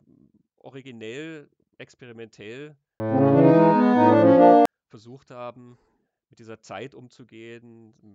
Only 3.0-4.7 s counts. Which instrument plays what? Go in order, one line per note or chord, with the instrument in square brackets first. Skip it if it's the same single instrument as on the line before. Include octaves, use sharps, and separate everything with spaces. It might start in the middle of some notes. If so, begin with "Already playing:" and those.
Already playing: [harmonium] A2
C#3 C4
C#4
E3 D4
D#4
G#3
B3
A2 D#4
D4
F3
C#4
A#3 D4